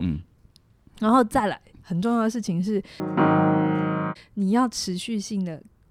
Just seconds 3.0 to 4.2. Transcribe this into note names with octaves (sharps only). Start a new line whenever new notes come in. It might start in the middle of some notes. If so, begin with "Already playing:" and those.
Already playing: G#2 D#3 F#3
G#2 D#3 F#3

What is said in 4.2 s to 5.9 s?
你要持续性的